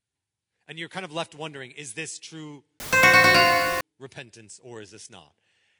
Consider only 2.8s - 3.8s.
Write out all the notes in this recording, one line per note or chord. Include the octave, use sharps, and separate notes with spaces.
C5
F#4
F#4
F#4
F4